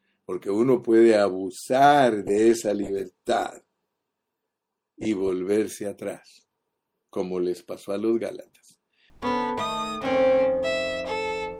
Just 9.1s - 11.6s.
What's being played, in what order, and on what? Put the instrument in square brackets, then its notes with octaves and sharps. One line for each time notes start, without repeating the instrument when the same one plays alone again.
[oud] D3 C#4 [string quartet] B3
[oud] D#3 A3 [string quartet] D#6
[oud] F2 D#3 [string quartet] C4 C#4
[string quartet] E5
A4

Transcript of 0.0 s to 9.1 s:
porque uno puede abusar de esa libertad y volverse atrás, como les pasó a los Gálatas,